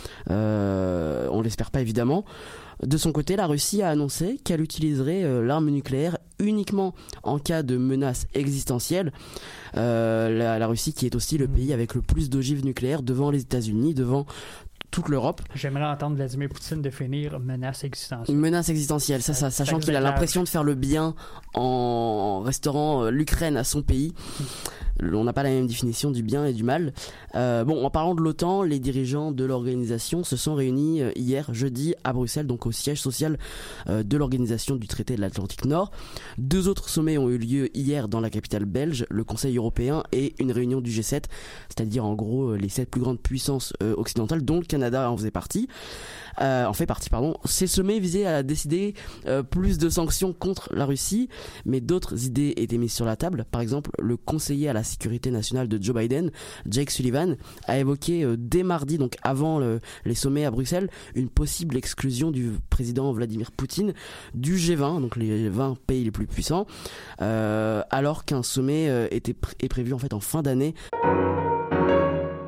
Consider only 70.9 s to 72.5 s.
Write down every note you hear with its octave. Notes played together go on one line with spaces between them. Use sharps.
A#4
F#2 D#3 F#3 B4
A#4
E2 D#3 F#3 C#4
C#5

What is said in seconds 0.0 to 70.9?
On l'espère pas évidemment. De son côté, la Russie a annoncé qu'elle utiliserait euh, l'arme nucléaire uniquement en cas de menace existentielle. Euh, la, la Russie qui est aussi le pays avec le plus d'ogives nucléaires devant les États-Unis, devant toute l'Europe. J'aimerais entendre Vladimir Poutine définir menace existentielle. Menace existentielle, ça, sachant qu'il a l'impression de faire le bien en restaurant euh, l'Ukraine à son pays. On n'a pas la même définition du bien et du mal. Euh, bon, en parlant de l'OTAN, les dirigeants de l'organisation se sont réunis euh, hier, jeudi, à Bruxelles, donc au siège social de l'organisation du traité de l'Atlantique Nord. Deux autres sommets ont eu lieu hier dans la capitale belge, le Conseil européen et une réunion du G7, c'est-à-dire en gros les sept plus grandes puissances occidentales, dont le Canada en faisait partie. Euh, en fait partie, pardon. Ces sommets visaient à décider euh, plus de sanctions contre la Russie, mais d'autres idées étaient mises sur la table. Par exemple, le conseiller à la sécurité nationale de Joe Biden, Jake Sullivan, a évoqué euh, dès mardi, donc avant le- les sommets à Bruxelles, une possible exclusion du président Vladimir Poutine du G20, donc les 20 pays les plus puissants, euh, alors qu'un sommet euh, était est prévu en fait en fin d'année